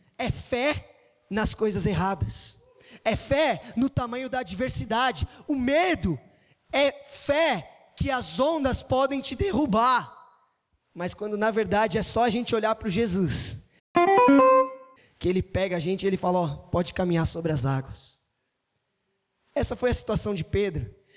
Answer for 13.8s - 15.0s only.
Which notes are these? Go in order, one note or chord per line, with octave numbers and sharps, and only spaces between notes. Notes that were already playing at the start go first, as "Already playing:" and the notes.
F4
G4
B4
C#4
C5